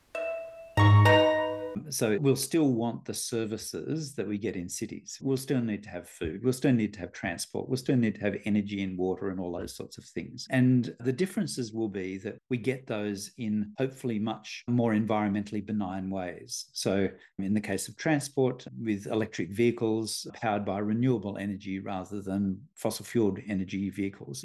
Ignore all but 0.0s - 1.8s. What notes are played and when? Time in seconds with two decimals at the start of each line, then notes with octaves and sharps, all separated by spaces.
0.15 E5
0.77 G#2 A#5 C#6
1.05 D#4 B4 A#5